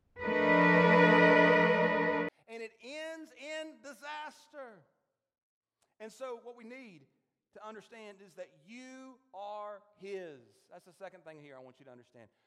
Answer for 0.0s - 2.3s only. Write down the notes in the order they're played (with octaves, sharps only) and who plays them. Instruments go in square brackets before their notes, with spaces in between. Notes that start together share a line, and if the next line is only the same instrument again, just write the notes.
[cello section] F3 A3 D4 A#4 B4 D#5